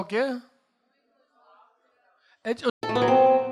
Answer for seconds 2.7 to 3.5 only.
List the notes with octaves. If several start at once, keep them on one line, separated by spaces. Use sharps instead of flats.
A4
A3
B3
F#3
C4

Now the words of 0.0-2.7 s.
quê? É, eu